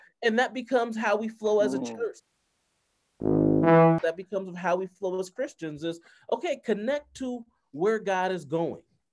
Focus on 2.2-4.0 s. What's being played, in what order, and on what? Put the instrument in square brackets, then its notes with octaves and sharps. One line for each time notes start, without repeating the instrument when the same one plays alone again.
[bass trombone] G#1
E3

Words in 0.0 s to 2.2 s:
And that becomes how we flow as a mm. church.